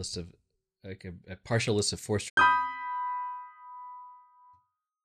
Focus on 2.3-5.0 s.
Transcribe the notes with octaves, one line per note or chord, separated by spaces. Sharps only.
B5 D#6 G6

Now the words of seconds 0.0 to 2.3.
list of like a, a partial list of forced